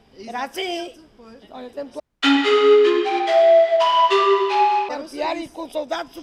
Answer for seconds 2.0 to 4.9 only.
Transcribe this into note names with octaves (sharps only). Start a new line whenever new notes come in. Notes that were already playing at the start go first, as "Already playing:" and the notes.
C#4
G#4
F4
G5
E5
B5
G4
G#5